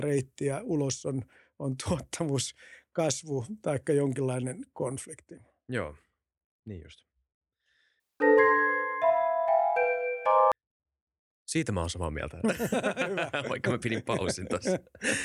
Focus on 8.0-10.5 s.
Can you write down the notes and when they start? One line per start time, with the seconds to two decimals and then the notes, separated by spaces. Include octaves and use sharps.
8.20 D4 A4 B4 C5 A5 A#6
8.38 C6 G#6 C7
9.02 E5 F5 B5
9.48 E5 F5 G5 G#5
9.76 B4 G6 D7
10.25 C5 D#5 G#5 A#5 C6 D6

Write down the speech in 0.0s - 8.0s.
reittiä. Ulos on, on tuottavuus, kasvu tai jonkinlainen konflikti. Joo, niin just.